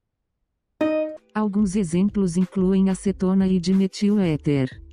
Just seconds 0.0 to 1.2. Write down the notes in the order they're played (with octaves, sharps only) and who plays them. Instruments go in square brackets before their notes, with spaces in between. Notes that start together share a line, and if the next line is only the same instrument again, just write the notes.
[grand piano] D#4 [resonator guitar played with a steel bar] D#5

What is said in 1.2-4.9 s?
Alguns exemplos incluem acetona e dimetil-éter.